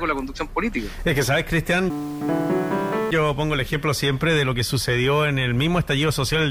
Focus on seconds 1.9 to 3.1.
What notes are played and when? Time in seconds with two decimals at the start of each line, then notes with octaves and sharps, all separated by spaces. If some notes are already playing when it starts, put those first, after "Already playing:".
Already playing: D3
2.21 D3
2.29 E3
2.50 F#3
2.71 G3
2.92 A3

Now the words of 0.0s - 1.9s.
con la conducción política. Es que, ¿sabes, Cristian?